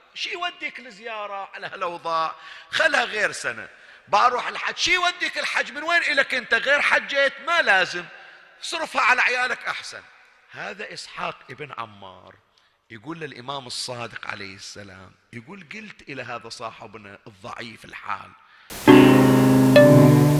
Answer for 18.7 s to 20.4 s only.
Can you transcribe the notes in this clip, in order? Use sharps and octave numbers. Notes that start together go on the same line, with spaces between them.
C3 G#3 C4 D4 F#4
B2 D3 D5